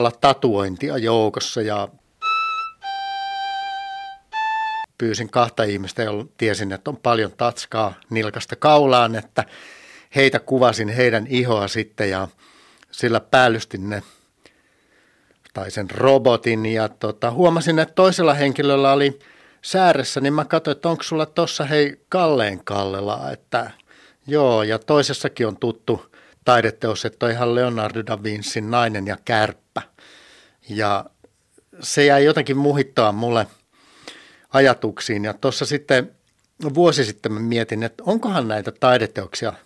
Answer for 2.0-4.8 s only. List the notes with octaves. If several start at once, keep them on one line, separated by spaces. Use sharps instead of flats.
E6
G5
A5